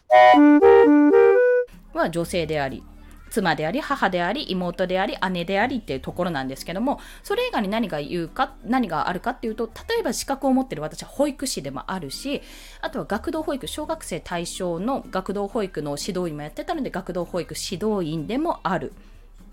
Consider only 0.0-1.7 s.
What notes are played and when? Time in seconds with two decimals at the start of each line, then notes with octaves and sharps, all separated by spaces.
0.10 D#5 F#5 B5
0.34 D4
0.59 G4 A#4
0.84 D4
1.09 G4 A#4
1.34 B4